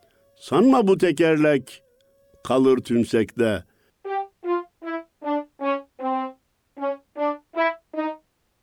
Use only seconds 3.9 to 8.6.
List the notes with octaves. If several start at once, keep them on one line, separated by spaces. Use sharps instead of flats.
G4
F4
E4
D4
C#4
C4
C#4
D4
E4
D#4